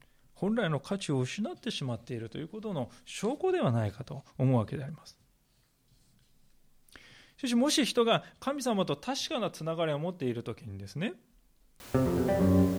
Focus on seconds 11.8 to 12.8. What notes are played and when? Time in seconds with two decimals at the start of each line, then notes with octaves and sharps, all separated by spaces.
11.94 C3
12.06 F2
12.17 B2
12.28 G3
12.40 F#2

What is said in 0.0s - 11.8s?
本来の価値を失ってしまっているということの証拠ではないかと思うわけであります。しかし、もし人が神様と確かなつながりを持っているときにですね、